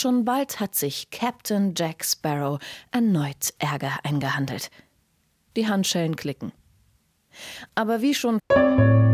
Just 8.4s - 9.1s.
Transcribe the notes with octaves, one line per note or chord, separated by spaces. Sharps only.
C#5
C4 D5
A2 C#5